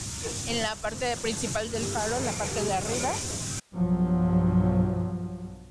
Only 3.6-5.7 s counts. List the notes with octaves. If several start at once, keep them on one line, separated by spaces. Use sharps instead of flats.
B1 G2 F3 F#3